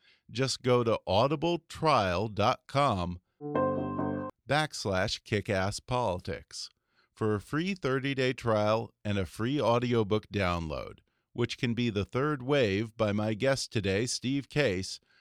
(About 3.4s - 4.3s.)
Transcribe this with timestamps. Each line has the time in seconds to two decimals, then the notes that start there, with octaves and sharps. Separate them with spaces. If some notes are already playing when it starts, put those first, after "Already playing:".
Already playing: D3
3.55 G1 C5
3.77 G1
3.98 G1